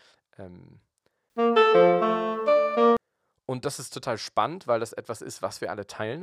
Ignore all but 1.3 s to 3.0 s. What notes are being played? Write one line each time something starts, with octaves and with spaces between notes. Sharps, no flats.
A#3
A4
F3
A3
D5
A#3